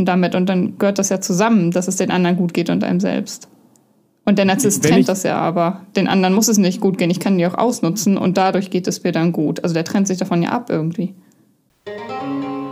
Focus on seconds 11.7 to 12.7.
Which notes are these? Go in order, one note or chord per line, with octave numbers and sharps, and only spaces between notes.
G#3
A#3
C4
C#3 C#4
C#3 C4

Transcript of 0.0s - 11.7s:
damit und dann gehört das ja zusammen, dass es den anderen gut geht und einem selbst. Und der Narzisst trennt das ja aber. Den anderen muss es nicht gut gehen. Ich kann die auch ausnutzen und dadurch geht es mir dann gut. Also der trennt sich davon ja ab irgendwie.